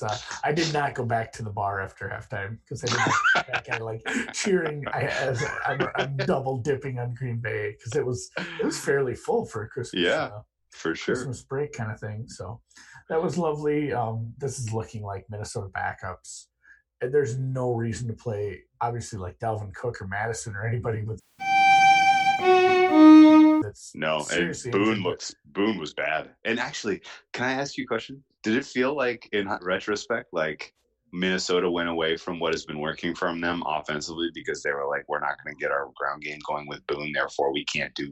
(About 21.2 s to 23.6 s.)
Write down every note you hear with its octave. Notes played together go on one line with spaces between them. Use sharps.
G5
F#4
D#4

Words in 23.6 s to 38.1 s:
its. No, and seriously Boone looks Boone was bad. And actually, can I ask you a question? Did it feel like, in retrospect, like Minnesota went away from what has been working from them offensively because they were like, "We're not going to get our ground game going with Boone, therefore we can't do